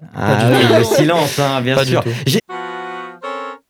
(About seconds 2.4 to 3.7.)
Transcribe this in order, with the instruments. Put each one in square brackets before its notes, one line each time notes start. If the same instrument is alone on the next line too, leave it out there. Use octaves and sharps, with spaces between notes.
[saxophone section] F3 B3 F#4
C4 C#4 A4 A#4 C5 C#5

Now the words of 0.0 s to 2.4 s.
ah oui, tout. le silence, hein, bien Pas sûr.